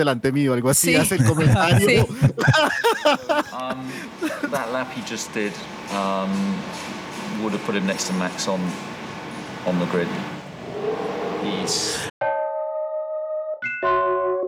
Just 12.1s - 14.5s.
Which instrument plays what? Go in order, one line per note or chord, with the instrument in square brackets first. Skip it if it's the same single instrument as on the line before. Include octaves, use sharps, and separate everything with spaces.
[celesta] C#5 G5 A5 [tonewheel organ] D#5
[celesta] F#6 C7 E7
[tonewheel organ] F#4 C#5 [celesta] E5 C6 F#6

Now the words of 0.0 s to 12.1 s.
delante mío, algo así. Sí. Hace el comentario. Sí. Um, that lap he just did um, would have put him next to Max on on the grid. He's